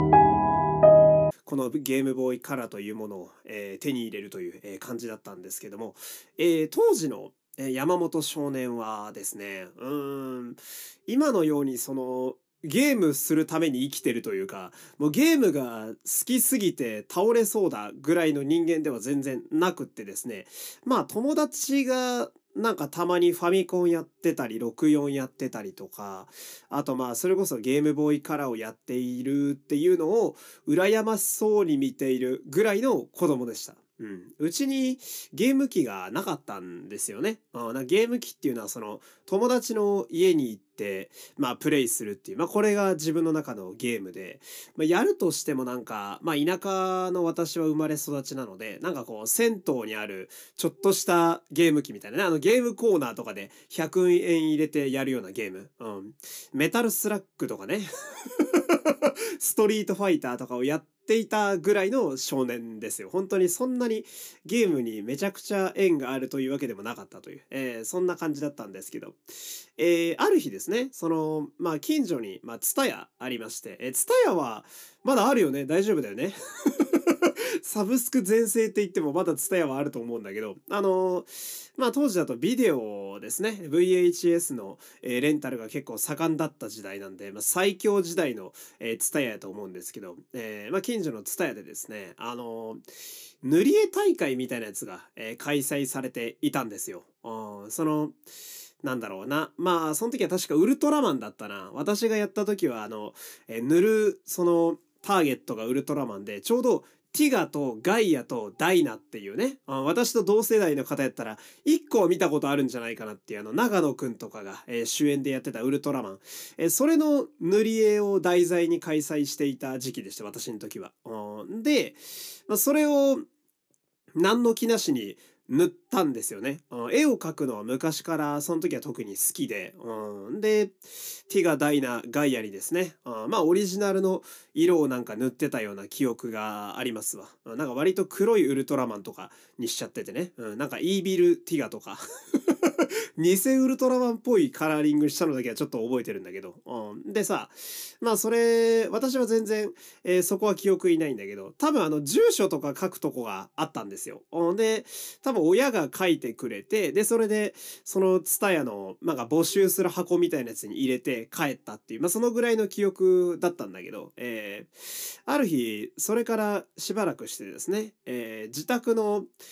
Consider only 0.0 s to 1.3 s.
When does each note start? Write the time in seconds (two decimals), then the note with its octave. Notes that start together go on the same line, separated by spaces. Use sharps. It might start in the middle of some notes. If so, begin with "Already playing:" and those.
Already playing: D#2 D#3 B5
0.13 G#5
0.83 D#5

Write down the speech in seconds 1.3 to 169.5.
このゲームボーイカラーというものを、え手に入れるという、え感じだったんですけども、え当時の山本少年はですね、うん、今のようにそのゲームするために生きてるというか、もうゲームが好きすぎて倒れそうだぐらいの人間では全然なくってですね。まあ友達がなんかたまにファミコンやってたり、64やってたりとか、あとまあそれこそゲームボーイカラーをやっているっていうのを羨ましそうに見ているぐらいの子供でした。うん。うちにゲーム機がなかったんですよね。あなゲーム機っていうのはその友達の家に行って、まあプレイするっていう、まあこれが自分の中のゲームで、まあやるとしてもなんか、まあ田舎の私は生まれ育ちなので、なんかこう銭湯にあるちょっとしたゲーム機みたいなね、あのゲームコーナーとかで100円入れてやるようなゲーム。うん。メタルスラックとかね。ストリートファイターとかをやってていたぐらいの少年ですよ。本当にそんなにゲームにめちゃくちゃ縁があるというわけでもなかったという、えー、そんな感じだったんですけど、えー、ある日ですね、その、まあ、近所に、まあ、ツタヤありまして、えー、ツタヤは、まだあるよね。大丈夫だよね。サブスク全盛って言ってもまだツタヤはあると思うんだけど、あのー、まあ当時だとビデオですね、VHS の、えー、レンタルが結構盛んだった時代なんで、まあ最強時代の、え、ツタヤやと思うんですけど、えー、まあ近所のツタヤでですね、あの、塗り絵大会みたいなやつが、え、開催されていたんですよ。その、なんだろうな。まあ、その時は確かウルトラマンだったな。私がやった時は、あの、え塗る、その、ターゲットがウルトラマンで、ちょうどティガとガイアとダイナっていうね、私と同世代の方やったら、一個見たことあるんじゃないかなっていうあの、長野くんとかが、主演でやってたウルトラマン。え、それの塗り絵を題材に開催していた時期でした、私の時は。で、それを、何の気なしに塗ったんですよね。絵を描くのは昔からその時は特に好きで。うん、で、ティガ、ダイナ、ガイアリですね。まあオリジナルの色をなんか塗ってたような記憶がありますわ。なんか割と黒いウルトラマンとかにしちゃっててね。うん、なんかイービルティガとか偽ウルトラマンっぽいカラーリングしたのだけはちょっと覚えてるんだけど。うん。でさ、まあそれ、私は全然、えー、そこは記憶いないんだけど、多分あの、住所とか書くとこがあったんですよ。うん。で、多分親が書いてくれて、で、それで、そのツタヤの、なんか募集する箱みたいなやつに入れて帰ったっていう、まあそのぐらいの記憶だったんだけど、えー、ある日、それからしばらくしてですね、えー、自宅の、